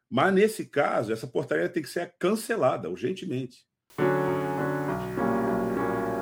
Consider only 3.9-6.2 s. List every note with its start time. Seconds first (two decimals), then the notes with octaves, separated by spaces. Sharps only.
3.98 D3 F#3 C#4
4.27 F#2
4.58 D3 F#3 C#4
4.88 B1
5.17 A#2 G3 A#3 C#4
5.47 B1
5.77 A#2 G3 A#3 C#4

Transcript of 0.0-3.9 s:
Mas, nesse caso, essa portaria tem que ser cancelada urgentemente.